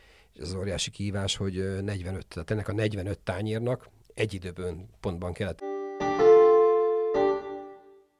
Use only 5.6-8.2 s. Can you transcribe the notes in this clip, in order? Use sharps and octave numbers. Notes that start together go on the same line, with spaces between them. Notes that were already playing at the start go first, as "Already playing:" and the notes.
Already playing: D4 G4
D4 G4
F4 A4
D4 G4